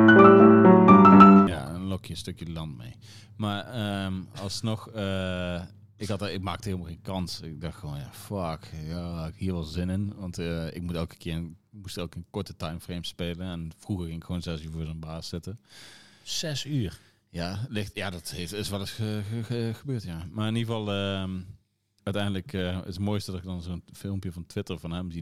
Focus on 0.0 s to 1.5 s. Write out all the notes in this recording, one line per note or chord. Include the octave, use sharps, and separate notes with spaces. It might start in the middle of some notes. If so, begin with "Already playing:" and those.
Already playing: A2
F#6
G3 D6
E6
A2
F#3
G2 D6
E6
G2
E6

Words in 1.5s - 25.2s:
Ja, dan lok je een stukje land mee. Maar ehm, alsnog, eh, ik, had, er- ik maakte helemaal geen kans. Ik dacht gewoon, ja, fuck, ja, ik hier wel zin in. Want eh, ik moet elke keer, een- moest keer een korte timeframe spelen. En vroeger ging ik gewoon zes uur voor zo'n baas zitten. Zes uur. Ja, ligt, ja dat heeft, is wel eens ge- ge- ge- gebeurd, ja. Maar in ieder geval, ehm, uiteindelijk eh, is het mooiste dat ik dan zo'n filmpje van Twitter van hem zie.